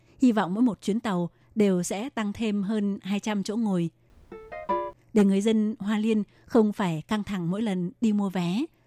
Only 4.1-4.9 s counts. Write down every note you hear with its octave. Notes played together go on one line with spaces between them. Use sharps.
A4
C5 D#5 F5
F4 G#4 D5 B5